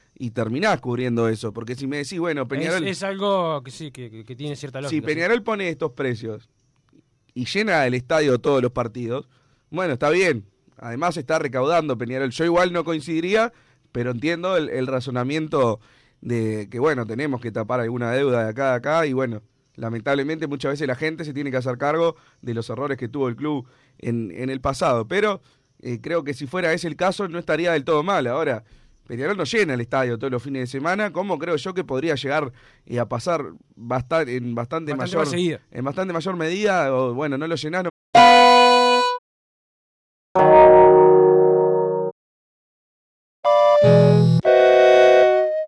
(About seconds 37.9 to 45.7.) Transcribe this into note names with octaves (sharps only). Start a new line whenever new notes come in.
B3 B4 F5
D#3 F#3
D5 F5 B5 D6
B2 E3 G#3
F#4 B4 C5 D#5 E5